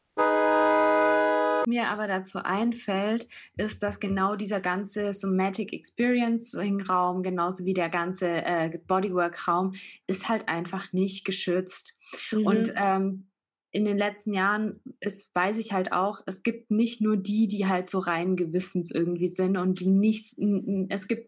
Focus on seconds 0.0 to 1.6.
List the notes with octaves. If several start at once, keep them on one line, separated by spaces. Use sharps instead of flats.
D#4 G#4 B4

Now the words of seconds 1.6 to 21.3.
mir aber dazu einfällt, ist, dass genau dieser ganze Somatic Experiencing Raum, genauso wie der ganze äh, Bodywork Raum, ist halt einfach nicht geschützt. Mhm. Und ähm, in den letzten Jahren ist, weiß ich halt auch, es gibt nicht nur die, die halt so rein Gewissens irgendwie sind und die nicht, es gibt